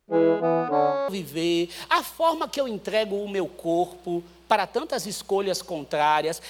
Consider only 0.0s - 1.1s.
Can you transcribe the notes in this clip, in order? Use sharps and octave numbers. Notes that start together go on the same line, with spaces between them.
E3 G#3
E3 B3
D3 C#4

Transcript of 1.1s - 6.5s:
viver, a forma que eu entrego o meu corpo para tantas escolhas contrárias.